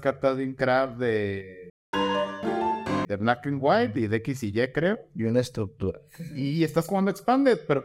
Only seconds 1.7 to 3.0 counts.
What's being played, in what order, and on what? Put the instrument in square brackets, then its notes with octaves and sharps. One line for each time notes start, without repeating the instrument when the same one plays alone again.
[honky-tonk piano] G2 B4 A#5 C6 G#6 F7
D5
A3 F4 G4
A5
G#1 G2 C5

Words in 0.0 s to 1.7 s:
cartas de Incraft de,